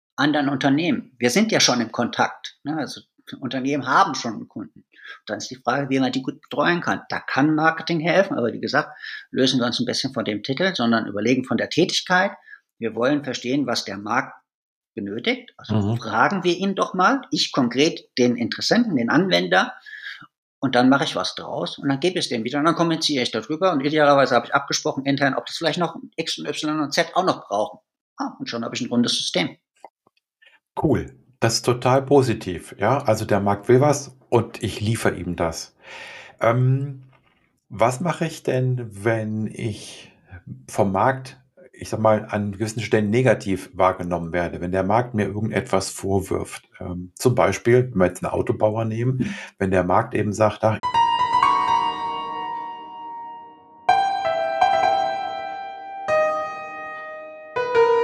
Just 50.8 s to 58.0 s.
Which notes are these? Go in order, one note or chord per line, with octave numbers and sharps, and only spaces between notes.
B5
A#5
B5
B5
C#6
A#5
G5
E5
G5
E5
G5
D#5
B4
A#4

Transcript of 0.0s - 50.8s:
anderen Unternehmen. Wir sind ja schon im Kontakt. Ne? Also Unternehmen haben schon einen Kunden. Dann ist die Frage, wie man die gut betreuen kann. Da kann Marketing helfen, aber wie gesagt, lösen wir uns ein bisschen von dem Titel, sondern überlegen von der Tätigkeit. Wir wollen verstehen, was der Markt benötigt. Also mhm. fragen wir ihn doch mal, ich konkret den Interessenten, den Anwender, und dann mache ich was draus und dann gebe ich es dem wieder und dann kommuniziere ich darüber und idealerweise habe ich abgesprochen intern, ob das vielleicht noch X und Y und Z auch noch brauchen. Ah, und schon habe ich ein rundes System. Cool. Das ist total positiv. Ja, also der Markt will was und ich liefere ihm das. Ähm, was mache ich denn, wenn ich vom Markt, ich sag mal, an gewissen Stellen negativ wahrgenommen werde, wenn der Markt mir irgendetwas vorwirft? Ähm, zum Beispiel, wenn wir jetzt einen Autobauer nehmen, wenn der Markt eben sagt, ach,